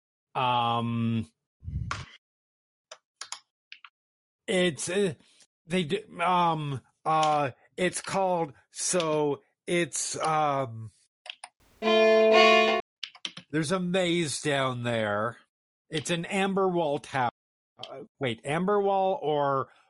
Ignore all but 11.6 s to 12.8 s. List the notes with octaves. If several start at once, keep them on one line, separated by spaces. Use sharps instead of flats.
A3 F4
F4 F#4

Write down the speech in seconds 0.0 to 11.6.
Um, it's uh, they do, um uh it's called so it's um